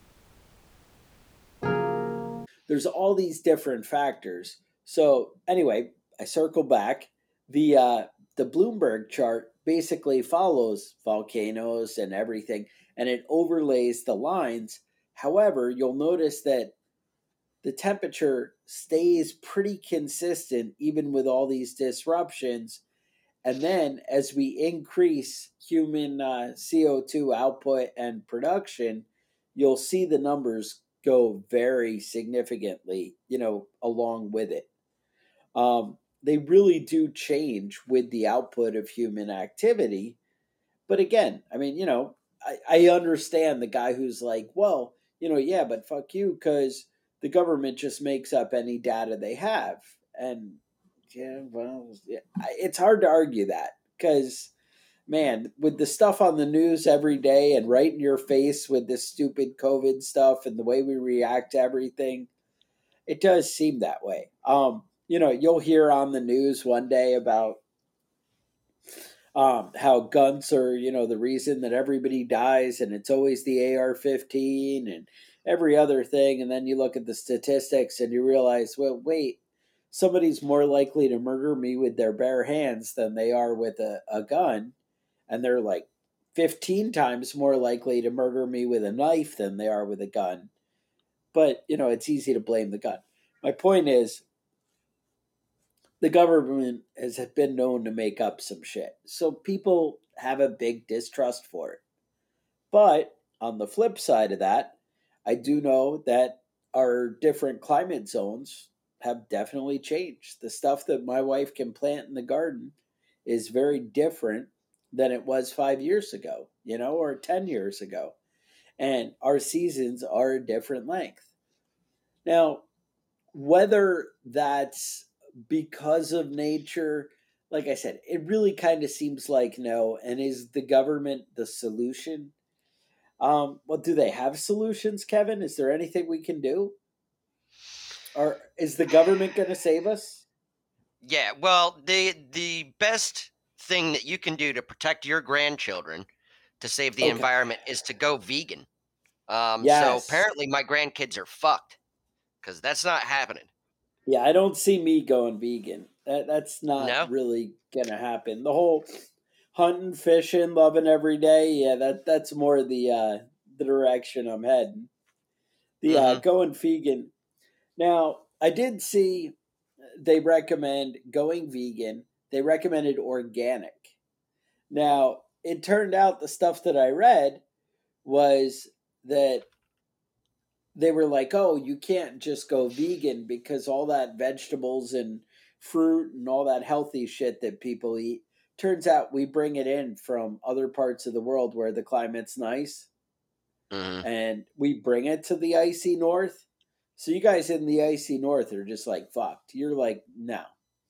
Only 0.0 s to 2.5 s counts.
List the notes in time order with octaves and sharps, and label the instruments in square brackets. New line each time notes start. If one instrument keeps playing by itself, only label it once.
[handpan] C#3 F3 F#3 [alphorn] A#3 [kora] G#4 A#4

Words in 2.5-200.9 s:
there's all these different factors. So anyway, I circle back. The uh, the Bloomberg chart basically follows volcanoes and everything, and it overlays the lines. However, you'll notice that the temperature stays pretty consistent even with all these disruptions. And then as we increase human uh, CO2 output and production, you'll see the numbers go very significantly, you know, along with it. Um, they really do change with the output of human activity. But again, I mean, you know, I, I understand the guy who's like, well, you know, yeah, but fuck you, because the government just makes up any data they have. And yeah, well, yeah, it's hard to argue that because, man, with the stuff on the news every day and right in your face with this stupid COVID stuff and the way we react to everything, it does seem that way. Um, you know, you'll hear on the news one day about um, how guns are, you know, the reason that everybody dies, and it's always the AR 15 and every other thing. And then you look at the statistics and you realize, well, wait, somebody's more likely to murder me with their bare hands than they are with a, a gun. And they're like 15 times more likely to murder me with a knife than they are with a gun. But, you know, it's easy to blame the gun. My point is, the government has been known to make up some shit. So people have a big distrust for it. But on the flip side of that, I do know that our different climate zones have definitely changed. The stuff that my wife can plant in the garden is very different than it was five years ago, you know, or 10 years ago. And our seasons are a different length. Now, whether that's because of nature like i said it really kind of seems like no. And is the government the solution? Um well do they have solutions kevin? Is there anything we can do? Or is the government going to save us? Yeah well the the best thing that you can do to protect your grandchildren to save the okay. environment is to go vegan um yes. so apparently my grandkids are fucked because that's not happening yeah, I don't see me going vegan. That that's not no? really gonna happen. The whole hunting, fishing, loving every day. Yeah, that that's more the uh, the direction I'm heading. The uh, mm-hmm. uh, going vegan. Now, I did see they recommend going vegan. They recommended organic. Now, it turned out the stuff that I read was that they were like, "Oh, you can't just go vegan because all that vegetables and fruit and all that healthy shit that people eat." Turns out we bring it in from other parts of the world where the climate's nice, mm-hmm. and we bring it to the icy north. So you guys in the icy north are just like fucked. You're like, no,